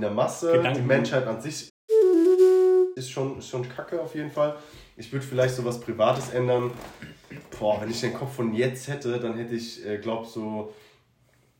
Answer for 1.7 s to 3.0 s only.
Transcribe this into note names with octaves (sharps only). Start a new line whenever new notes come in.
A4
F#4
E4
F#4
F#4